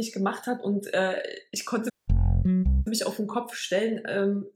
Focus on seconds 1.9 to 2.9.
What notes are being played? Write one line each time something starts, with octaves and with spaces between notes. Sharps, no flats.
F1
F#3
C2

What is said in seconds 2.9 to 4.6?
mich auf den Kopf stellen. Ähm,